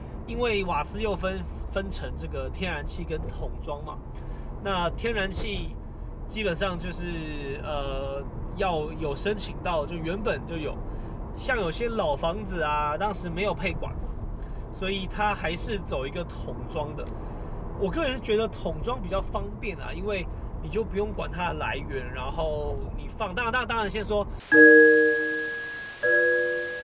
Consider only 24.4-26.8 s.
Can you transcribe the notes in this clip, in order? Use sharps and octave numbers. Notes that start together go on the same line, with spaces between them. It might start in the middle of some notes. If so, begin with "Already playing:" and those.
D#4 A#4 D5 G#6
F4 B4 D5 G#6